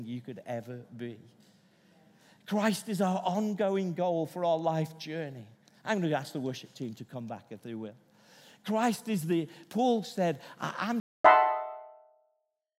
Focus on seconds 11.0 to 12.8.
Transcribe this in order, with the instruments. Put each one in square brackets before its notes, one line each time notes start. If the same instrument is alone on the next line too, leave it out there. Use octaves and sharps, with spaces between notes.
[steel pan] D#5 E5 F#5 A5 B5 C6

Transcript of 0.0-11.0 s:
you could ever be. Christ is our ongoing goal for our life journey. I'm going to ask the worship team to come back if they will. Christ is the, Paul said, I'm